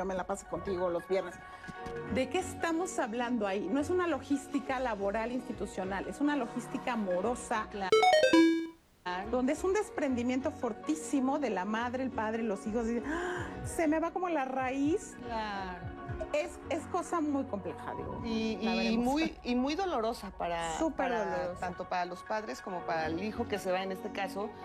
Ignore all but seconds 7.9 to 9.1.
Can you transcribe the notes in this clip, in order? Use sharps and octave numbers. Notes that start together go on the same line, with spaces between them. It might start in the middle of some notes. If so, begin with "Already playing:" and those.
A4
F#5
D#5
C5
E4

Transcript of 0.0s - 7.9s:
me la pase contigo los viernes. ¿De qué estamos hablando ahí? No es una logística laboral institucional, es una logística amorosa,